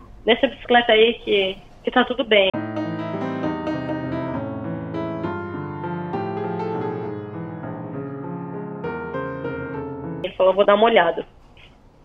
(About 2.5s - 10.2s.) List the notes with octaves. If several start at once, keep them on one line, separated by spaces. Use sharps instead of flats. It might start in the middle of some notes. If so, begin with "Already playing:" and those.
A2 D#4
D#4
E3
E4
G3
C4
E2 D#4
D#4
C3
D#4
F1
E4
A2 C#4
E3
G#3 E4
G2 F4
D3
F3
A2 G4
G#4
F3
A4
B1
G#4
G#2
E3
A#1
C#3
F3
G#3
E2 A#4
C#3 C5
F1 A#4
C#3 A4
E3